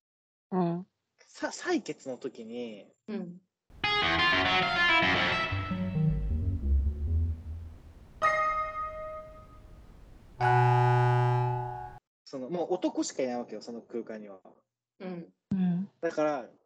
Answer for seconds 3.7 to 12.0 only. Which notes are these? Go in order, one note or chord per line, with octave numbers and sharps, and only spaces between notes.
G#4
E2
F4
F#2
F#3
F5
F4
E4
F#2
F2
E5
G2
F#3
D#3
G#1
D#2
F#2
C#2
D2
E2
D#5 D#6 A#6 C7
B2 F#5 G#5 F#6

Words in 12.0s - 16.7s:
そのもう男しかいないわけよ、その空間には。うんうん。だから、